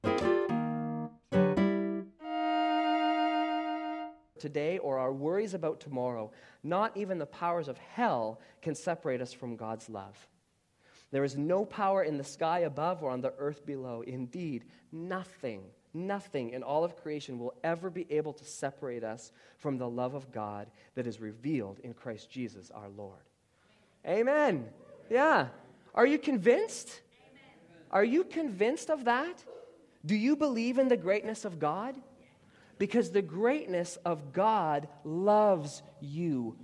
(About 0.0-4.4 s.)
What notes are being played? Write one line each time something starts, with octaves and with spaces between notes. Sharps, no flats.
C4 E4 G#4 A#4 C5
F4 G4 A4 D5
D#3 A#3
D3 F#3 G4 B4 C#5
G3 E4 D5
D#4 F5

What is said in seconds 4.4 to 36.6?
today or our worries about tomorrow, not even the powers of hell can separate us from God's love. There is no power in the sky above or on the earth below. Indeed, nothing Nothing in all of creation will ever be able to separate us from the love of God that is revealed in Christ Jesus our Lord. Amen. Yeah. Are you convinced? Are you convinced of that? Do you believe in the greatness of God? Because the greatness of God loves you